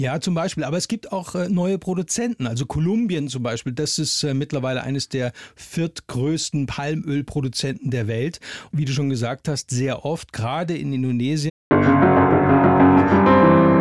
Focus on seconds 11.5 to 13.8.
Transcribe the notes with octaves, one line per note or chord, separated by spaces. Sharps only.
G1
C#3
F#3
F#2
G1
C#3
F#3
F#2
G2
G3
C4
E3